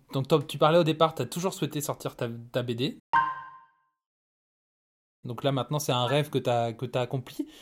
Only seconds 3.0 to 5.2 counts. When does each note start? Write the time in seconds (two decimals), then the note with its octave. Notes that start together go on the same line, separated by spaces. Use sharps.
3.13 A#5 C6 G6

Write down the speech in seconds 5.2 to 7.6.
Donc là, maintenant, c'est un rêve que tu as, as accompli.